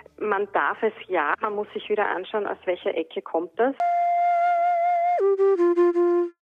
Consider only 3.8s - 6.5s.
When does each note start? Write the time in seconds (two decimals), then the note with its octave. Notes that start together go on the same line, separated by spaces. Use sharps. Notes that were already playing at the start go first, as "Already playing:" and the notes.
Already playing: F5
5.19 G4
5.38 G4
5.57 F4
5.76 F4
5.94 F4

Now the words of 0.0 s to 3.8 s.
man darf es ja, man muss sich wieder anschauen, aus welcher Ecke kommt das.